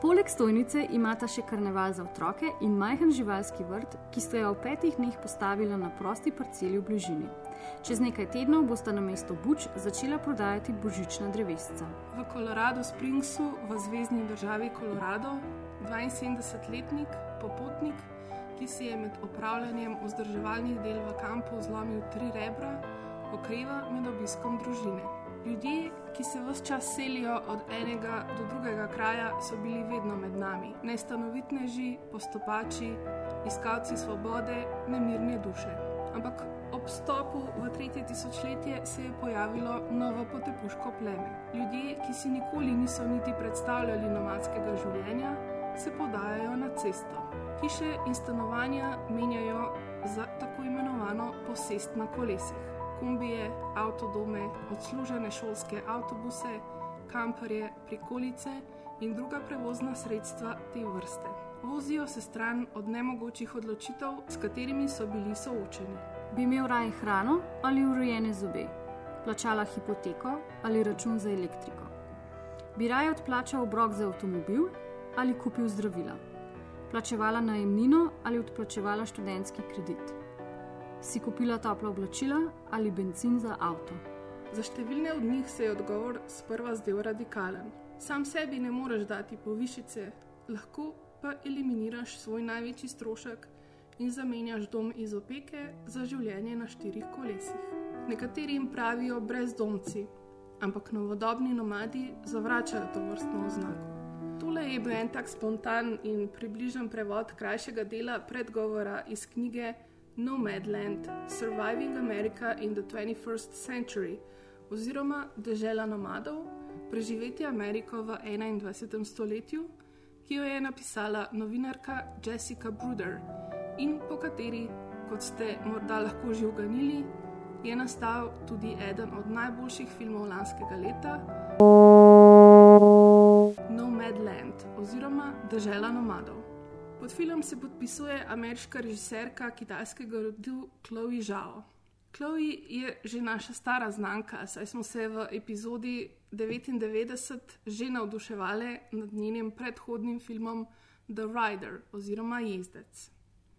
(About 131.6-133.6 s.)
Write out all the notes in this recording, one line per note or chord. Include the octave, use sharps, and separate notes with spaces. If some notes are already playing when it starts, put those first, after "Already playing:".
Already playing: G#3
G#3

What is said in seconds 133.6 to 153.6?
Nomadland oziroma Država nomadov. Pod film se podpisuje ameriška režiserka kitajskega rodu Chloe Zhao. Chloe je že naša stara znanka, saj smo se v epizodi 99 že navduševali nad njenim predhodnim filmom The Rider oziroma Jezdec.